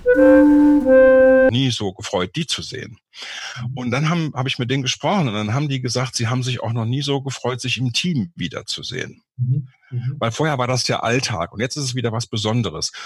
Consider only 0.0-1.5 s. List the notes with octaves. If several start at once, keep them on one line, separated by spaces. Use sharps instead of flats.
B4
D4 C5
B3
C4 C5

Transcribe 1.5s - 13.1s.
nie so gefreut, die zu sehen. Mhm. Und dann habe hab ich mit denen gesprochen und dann haben die gesagt, sie haben sich auch noch nie so gefreut, sich im Team wiederzusehen. Mhm. Mhm. Weil vorher war das ja Alltag und jetzt ist es wieder was Besonderes.